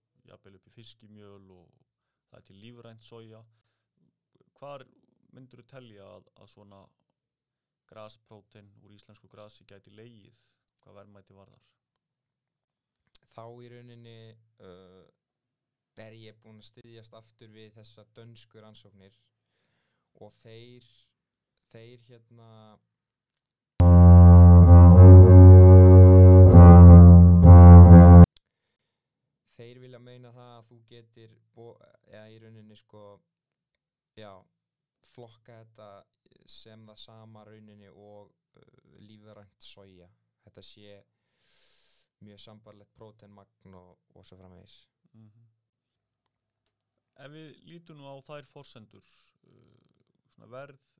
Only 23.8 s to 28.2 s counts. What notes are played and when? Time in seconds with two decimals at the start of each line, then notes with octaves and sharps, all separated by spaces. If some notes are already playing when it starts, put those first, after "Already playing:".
Already playing: F2
24.65 F2
24.96 F#2
25.27 F#2
26.50 F2
27.44 F2
27.90 F2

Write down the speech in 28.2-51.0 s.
þeir vilja meina það að þú getur bo- eða í rauninni sko já, flokka þetta sem það sama rauninni og uh, lífðarænt soja þetta sé mjög sambarlegt prótenmagn og, og svo framvegis mm -hmm. Ef við lítum nú á þær forsendur uh, verð